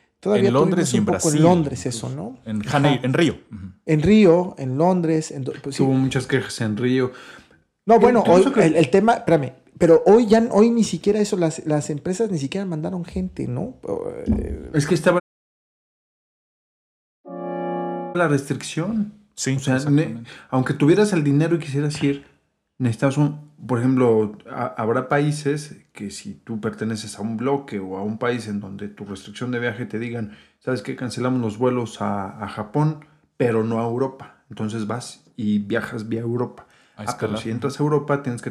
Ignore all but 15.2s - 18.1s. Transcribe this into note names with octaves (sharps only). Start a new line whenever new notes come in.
F3 A3 B3 C#4 F4 D5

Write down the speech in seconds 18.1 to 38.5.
la restricción. Sí. O sea, aunque tuvieras el dinero y quisieras ir, necesitas un, por ejemplo, habrá países que si tú perteneces a un bloque o a un país en donde tu restricción de viaje te digan, sabes que cancelamos los vuelos a, Japón, pero no a Europa. Entonces vas y viajas vía Europa. Ah, pero si entras a Europa tienes que